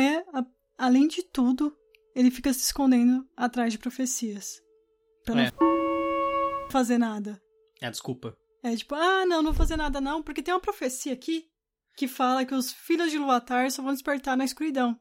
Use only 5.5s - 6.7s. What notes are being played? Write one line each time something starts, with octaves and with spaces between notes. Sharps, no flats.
E4 C#5